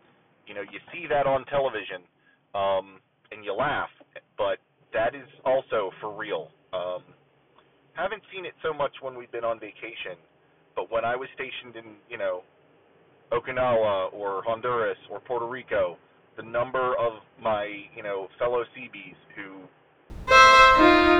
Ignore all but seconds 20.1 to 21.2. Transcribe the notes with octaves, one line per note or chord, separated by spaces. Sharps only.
C5 E5
D#4 F4